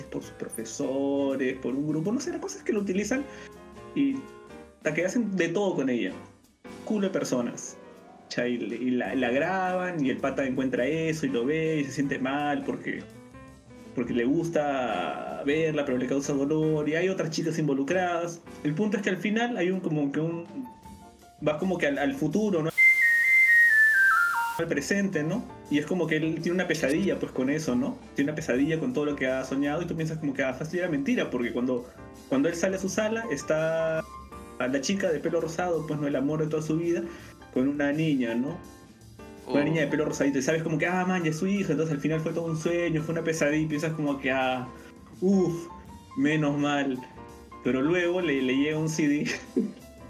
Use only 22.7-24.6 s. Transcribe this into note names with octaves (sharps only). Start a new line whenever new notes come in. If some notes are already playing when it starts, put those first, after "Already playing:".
C7
A#6
C7
A#6
A6
G6
E6
F6
A#5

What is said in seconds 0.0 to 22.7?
es por sus profesores, por un grupo, no sé, la cosa es que lo utilizan y hasta que hacen de todo con ella. Culo de personas. Y, la, graban y el pata encuentra eso y lo ve y se siente mal porque, porque le gusta verla, pero le causa dolor y hay otras chicas involucradas. El punto es que al final hay un como que un... Va como que al, al futuro, ¿no?